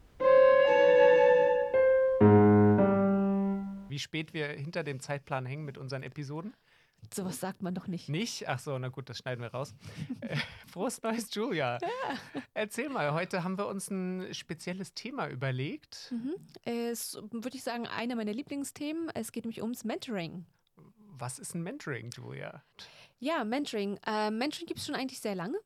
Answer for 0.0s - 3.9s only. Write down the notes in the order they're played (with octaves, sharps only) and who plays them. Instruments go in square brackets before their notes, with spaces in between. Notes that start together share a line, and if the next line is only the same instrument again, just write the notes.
[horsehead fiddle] C5 [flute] C#5
[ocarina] B4 [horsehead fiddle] A5
[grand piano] C5
G#2
G3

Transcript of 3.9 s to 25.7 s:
wie spät wir hinter dem Zeitplan hängen mit unseren Episoden. Sowas sagt man doch nicht. Nicht? Ach so, na gut, das schneiden wir raus. Äh, Frohes Neues, Julia. Erzähl mal, heute haben wir uns ein spezielles Thema überlegt. Es würde ich sagen, einer meiner Lieblingsthemen. Es geht nämlich ums Mentoring. Was ist ein Mentoring, Julia? Ja, Mentoring. Äh, Mentoring gibt es schon eigentlich sehr lange.